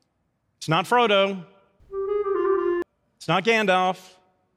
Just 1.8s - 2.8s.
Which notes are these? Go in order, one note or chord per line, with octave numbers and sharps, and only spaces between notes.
G4
G#4
G4
F4
G4
F4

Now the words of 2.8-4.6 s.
It's not Gandalf.